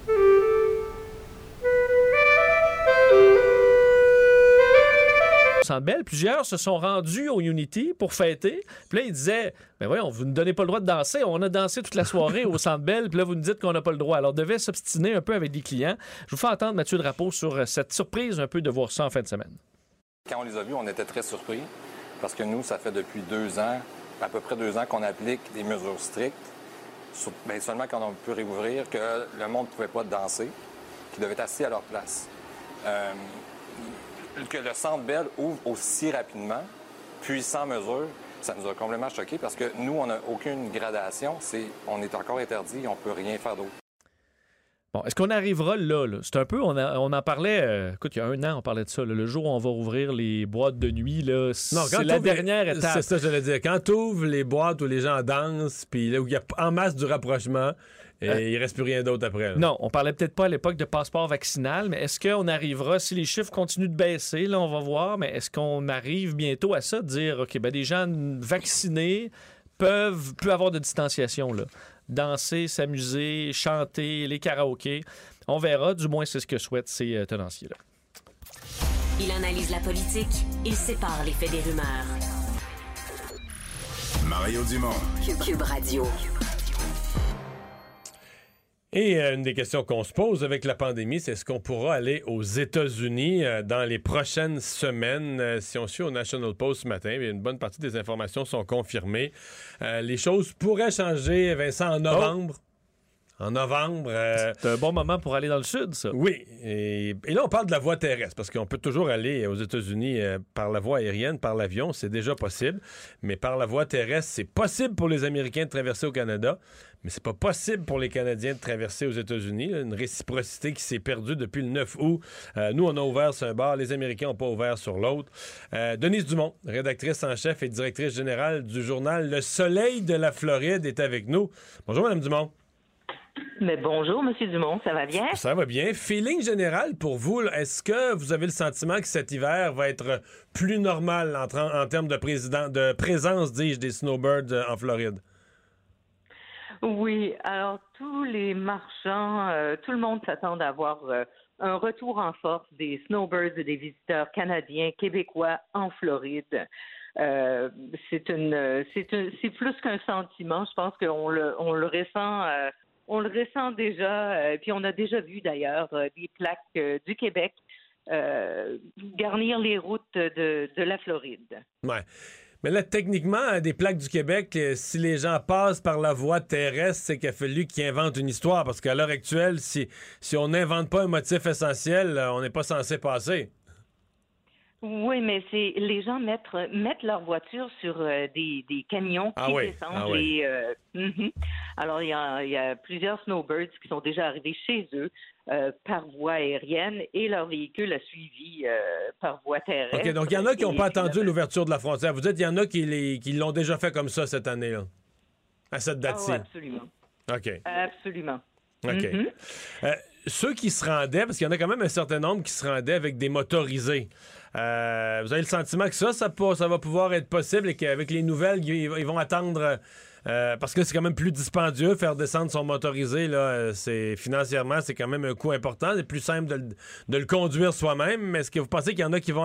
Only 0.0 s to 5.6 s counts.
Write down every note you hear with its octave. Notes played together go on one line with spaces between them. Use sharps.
A4
G4
A4
B4
B4
D5
D5
E5
E5
E5
C5
G4
B4
C5
D5
D5
D5
E5
D5
C5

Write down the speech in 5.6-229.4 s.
Centre Bell, plusieurs se sont rendus au Unity pour fêter. Puis là, il disait, ben voyons, vous ne donnez pas le droit de danser. On a dansé toute la soirée au Centre Bell, puis là, vous nous dites qu'on n'a pas le droit. Alors, devait s'obstiner un peu avec des clients. Je vous fais entendre Mathieu Drapeau sur euh, cette surprise un peu de voir ça en fin de semaine. Quand on les a vus, on était très surpris parce que nous, ça fait depuis deux ans, à peu près deux ans, qu'on applique des mesures strictes. Sur- ben, seulement quand on peut réouvrir, que le monde ne pouvait pas danser, qu'ils devaient être assis à leur place. Euh, que le Centre Bell ouvre aussi rapidement, puis sans mesure, ça nous a complètement choqué parce que nous, on n'a aucune gradation. C'est, on est encore interdit, on peut rien faire d'autre. Bon, est-ce qu'on arrivera là? là? C'est un peu, on, a- on en parlait, euh, écoute, il y a un an, on parlait de ça. là. le jour où on va rouvrir les boîtes de nuit, là, c'est la dernière étape. C'est ça, que j'allais dire. Quand tu ouvres les boîtes où les gens dansent, puis là où il y a en masse du rapprochement, et Euh, il reste plus rien d'autre après. là. Non, on parlait peut-être pas à l'époque de passeport vaccinal, mais est-ce qu'on arrivera, si les chiffres continuent de baisser, là, on va voir, mais est-ce qu'on arrive bientôt à ça, de dire, OK, ben, des gens vaccinés peuvent, peuvent avoir de distanciation, là. Danser, s'amuser, chanter, les karaokés. On verra, du moins, c'est ce que souhaitent ces euh, tenanciers-là. Il analyse la politique, il sépare les faits des rumeurs. Mario Dumont. Cube, Cube Radio. Et euh, une des questions qu'on se pose avec la pandémie, c'est est-ce qu'on pourra aller aux États-Unis euh, dans les prochaines semaines? Euh, si on suit au National Post ce matin, une bonne partie des informations sont confirmées. Les choses pourraient changer, Vincent, en novembre. En novembre. euh, C'est un bon moment pour aller dans le sud, ça. oui, et, et là on parle de la voie terrestre parce qu'on peut toujours aller aux États-Unis euh, par la voie aérienne, par l'avion, c'est déjà possible, mais par la voie terrestre, c'est possible pour les Américains de traverser au Canada, mais c'est pas possible pour les Canadiens de traverser aux États-Unis. Une réciprocité qui s'est perdue depuis le 9 août. Euh, nous on a ouvert sur un bar, les Américains n'ont pas ouvert sur l'autre. Euh, Denise Dumont, rédactrice en chef et directrice générale du journal Le Soleil de la Floride, est avec nous. Bonjour Madame Dumont. Mais bonjour, Monsieur Dumont, ça va bien? Ça va bien. Feeling général pour vous, est-ce que vous avez le sentiment que cet hiver va être plus normal en, termes de, président, de présence, dis-je, des snowbirds euh, en Floride? Oui, alors tous les marchands, euh, tout le monde s'attend à avoir euh, un retour en force des snowbirds et des visiteurs canadiens, québécois en Floride. Euh, c'est une, plus qu'un sentiment. Je pense qu'on le, on le ressent, on le ressent déjà. euh, puis on a déjà vu d'ailleurs euh, des plaques euh, du Québec garnir les routes de, la Floride. Ouais. Mais là, techniquement, euh, des plaques du Québec, si les gens passent par la voie terrestre, c'est qu'il a fallu qu'ils inventent une histoire. Parce qu'à l'heure actuelle, si, si on n'invente pas un motif essentiel, on n'est pas censé passer. Oui, mais c'est les gens mettent mettent leur voiture sur euh, des, des camions qui Ah oui, descendent ah oui. les. euh, mhm. Alors il y a, il y a plusieurs snowbirds qui sont déjà arrivés chez eux euh, par voie aérienne et leur véhicule a suivi par voie terrestre. OK, donc il y en a qui n'ont Et pas attendu l'ouverture de la frontière. Vous dites qu'il y en a qui les- qui l'ont déjà fait comme ça cette année-là. À cette ah, date-ci. absolument, OK. absolument. OK. Mhm. Euh, ceux qui se rendaient, parce qu'il y en a quand même un certain nombre qui se rendaient avec des motorisés, euh, vous avez le sentiment que ça, ça, va pouvoir être possible et qu'avec les nouvelles, ils, vont attendre, euh, parce que c'est quand même plus dispendieux faire descendre son motorisé, là, c'est financièrement, c'est quand même un coût important. C'est plus simple de, le- de le conduire soi-même, mais est-ce que vous pensez qu'il y en a qui vont